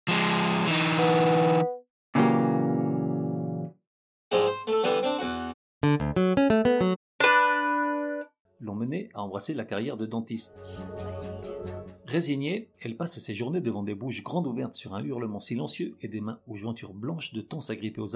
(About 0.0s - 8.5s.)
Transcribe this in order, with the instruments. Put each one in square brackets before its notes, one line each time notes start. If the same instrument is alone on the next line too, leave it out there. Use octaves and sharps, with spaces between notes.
[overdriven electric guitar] F3 G#3
E3 D#4
[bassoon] B3
[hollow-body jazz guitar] A#2 C#3 E3 F#3 A#3 G4
[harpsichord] G#2 F3 G3 G#3 E4
C5
A3 A4
D3 E3 G3 B3
C4 D4
E2 F#4
[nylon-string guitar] D3
D2
F#3
C#4
A3
B3
F#3
[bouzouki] D4 B4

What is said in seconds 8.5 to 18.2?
l'ont menée à embrasser la carrière de dentiste. Résignée, elle passe ses journées devant des bouches grandes ouvertes sur un hurlement silencieux et des mains aux jointures blanches de temps s'agripper aux